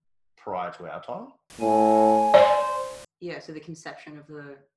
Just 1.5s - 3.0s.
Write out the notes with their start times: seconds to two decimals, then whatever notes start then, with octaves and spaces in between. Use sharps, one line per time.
1.60 A2 G#5
2.34 C5 D5